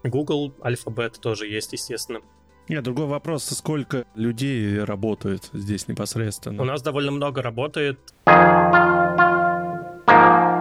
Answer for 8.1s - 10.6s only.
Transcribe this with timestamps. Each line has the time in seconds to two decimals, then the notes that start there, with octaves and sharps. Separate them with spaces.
8.27 F2 D#3 G#4
8.73 F4
9.18 F4
10.08 G#2 F3 A#3